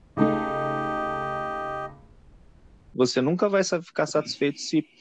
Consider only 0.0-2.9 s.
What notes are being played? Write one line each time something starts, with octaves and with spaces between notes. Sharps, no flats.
C#2 A3 D#4 G4 D#5